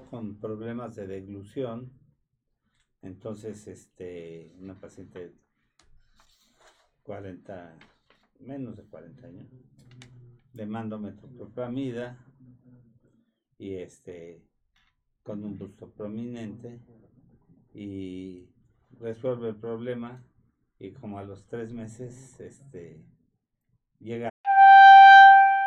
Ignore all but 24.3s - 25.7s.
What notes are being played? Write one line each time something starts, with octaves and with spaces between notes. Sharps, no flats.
G5